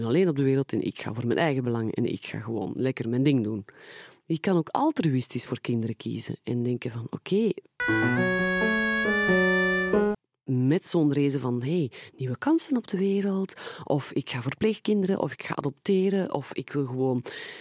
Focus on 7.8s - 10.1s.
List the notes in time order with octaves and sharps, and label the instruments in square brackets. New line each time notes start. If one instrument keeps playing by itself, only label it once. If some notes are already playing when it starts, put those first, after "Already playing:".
Already playing: [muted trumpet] B4
[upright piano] A2
B2
[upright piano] F#3 [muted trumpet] C#5
[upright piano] F#3
A3
[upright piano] G#3 [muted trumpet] D5
[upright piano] F#3
G#3